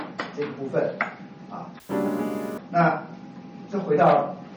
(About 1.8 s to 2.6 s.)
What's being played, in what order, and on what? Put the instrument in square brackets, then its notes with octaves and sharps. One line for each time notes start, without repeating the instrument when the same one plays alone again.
[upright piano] C#3 F#3 A#3 D4 [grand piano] G3
[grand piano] G#3
G#3